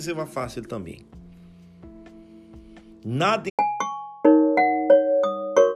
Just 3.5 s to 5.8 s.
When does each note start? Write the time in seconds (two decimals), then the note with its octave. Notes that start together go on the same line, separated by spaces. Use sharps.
3.59 G#5
3.80 C#6
4.25 D#4 A#4 C#5
4.57 F#5
4.90 C#5
5.23 D#6
5.56 F#4 A#4 C#5 C#6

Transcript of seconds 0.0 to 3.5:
se vai fácil também. Nada